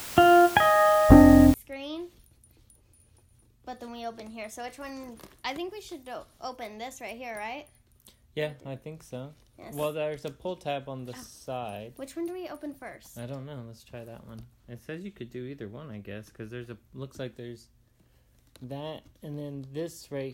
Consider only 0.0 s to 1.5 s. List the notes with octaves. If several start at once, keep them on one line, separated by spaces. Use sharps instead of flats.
F4
D#5 G#5
F1 C4 D4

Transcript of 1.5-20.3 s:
screen. But then we open here. So which one? I think we should open this right here, right? Yeah, I think so. Yes. Well, there's a pull tab on the oh. side. Which one do we open first? I don't know. Let's try that one. It says you could do either one, I guess, because there's a looks like there's that, and then this right